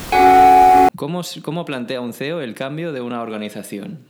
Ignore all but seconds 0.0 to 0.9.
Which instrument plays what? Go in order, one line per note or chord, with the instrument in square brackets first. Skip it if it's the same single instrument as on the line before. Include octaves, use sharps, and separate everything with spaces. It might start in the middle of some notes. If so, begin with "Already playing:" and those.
[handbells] C#4 F#4 A4 F#5 G#5
C#4 F#4 A4